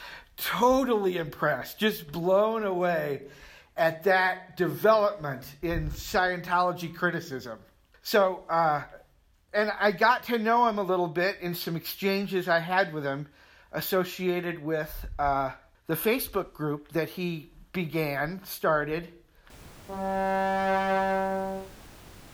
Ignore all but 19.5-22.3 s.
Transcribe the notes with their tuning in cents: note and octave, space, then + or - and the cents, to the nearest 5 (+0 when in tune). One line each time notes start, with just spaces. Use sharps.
G3 -35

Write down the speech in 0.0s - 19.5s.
totally impressed, just blown away at that development in Scientology criticism. So, uh, and I got to know him a little bit in some exchanges I had with him associated with uh, the Facebook group that he began, started,